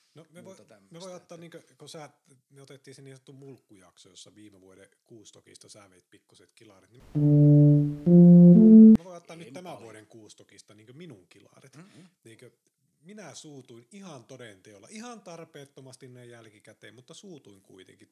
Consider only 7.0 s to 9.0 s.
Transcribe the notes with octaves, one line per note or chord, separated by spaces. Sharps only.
D3
F3
A3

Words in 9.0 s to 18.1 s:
me voi ottaa en nyt tämän vuoden kuustokista niin minun kilarit. Mm-hmm. Niin kuin, minä suutuin ihan todenteolla, ihan tarpeettomasti ne jälkikäteen, mutta suutuin kuitenkin.